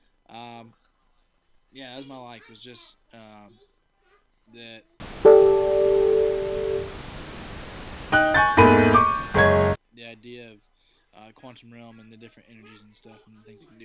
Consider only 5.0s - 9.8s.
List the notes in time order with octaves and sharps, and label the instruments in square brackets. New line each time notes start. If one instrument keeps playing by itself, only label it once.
[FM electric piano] G4 A4 D5
[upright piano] D#4 G5 F#6
G#5 C#6 G6 A6
E2 G#2 A3 A#3 B5 D#7
C#6 D6 G6
F#1 G#3 C#5 G#6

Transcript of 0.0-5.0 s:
um, yeah, that was my like was just um, that